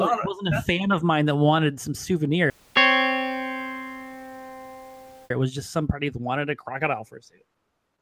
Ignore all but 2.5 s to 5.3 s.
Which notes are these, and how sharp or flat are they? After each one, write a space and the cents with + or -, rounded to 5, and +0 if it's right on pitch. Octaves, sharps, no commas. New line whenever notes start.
C4 +0 C#5 +0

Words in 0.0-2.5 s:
It wasn't a fan of mine that wanted some souvenir.